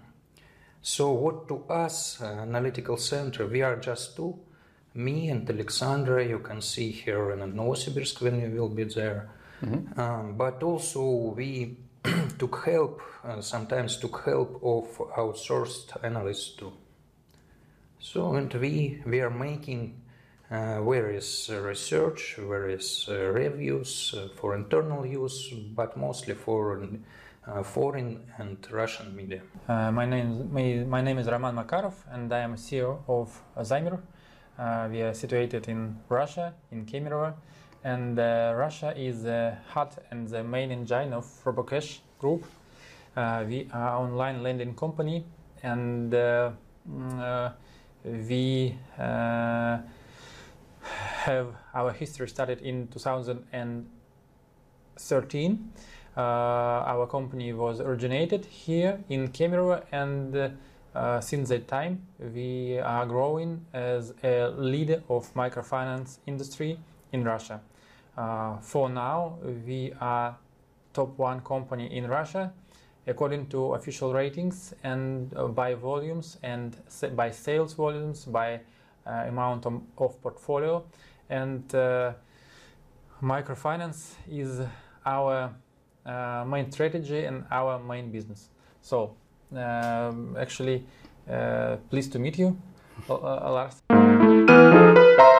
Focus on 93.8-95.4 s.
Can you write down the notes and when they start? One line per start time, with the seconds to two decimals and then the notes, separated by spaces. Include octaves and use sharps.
93.90 G#2 A#3
94.20 A3 E4
94.48 E3 B3 F6 D#7
94.71 F3 D#4 G#4 A4
94.96 B4 B5
95.18 C5 E5 A#5 C6